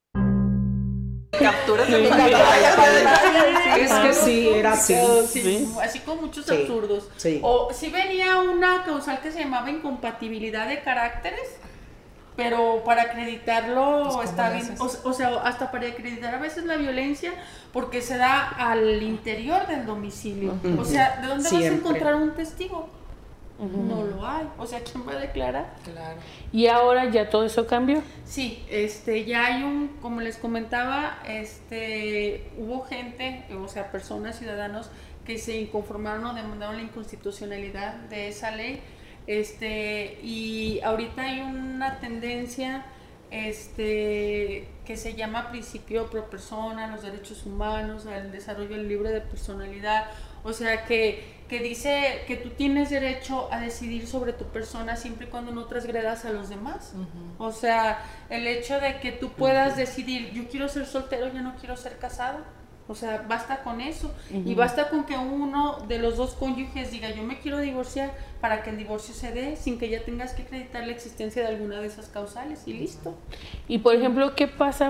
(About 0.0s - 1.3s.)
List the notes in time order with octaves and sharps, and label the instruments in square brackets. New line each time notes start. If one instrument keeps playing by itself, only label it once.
[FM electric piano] B1 B2 G3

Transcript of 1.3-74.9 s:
capturas Sí. Es que sí, era así. Sí, Sí. Así como muchos Sí, absurdos. sí. O si venía una causal que se llamaba incompatibilidad de caracteres, pero para acreditarlo Pues, ¿cómo está bien. O, o sea, hasta para acreditar a veces la violencia, porque se da al interior del domicilio. O sea, ¿de dónde vas a encontrar un testigo? No lo hay. O sea, ¿quién va a declarar? Claro. Y ahora ya todo eso cambió. Sí, este, ya hay un, como les comentaba, este, hubo gente, o sea, personas, ciudadanos, que se inconformaron o demandaron la inconstitucionalidad de esa ley, este, y ahorita hay una tendencia, este, que se llama principio pro persona, los derechos humanos, el desarrollo libre de personalidad, o sea, que, que dice que tú tienes derecho a decidir sobre tu persona siempre y cuando no transgredas a los demás. O sea, el hecho de que tú puedas decidir, yo quiero ser soltero, yo no quiero ser casado. O sea, basta con eso. Y basta con que uno de los dos cónyuges diga, yo me quiero divorciar para que el divorcio se dé sin que ya tengas que acreditar la existencia de alguna de esas causales y listo. Y por ejemplo, ¿qué pasa,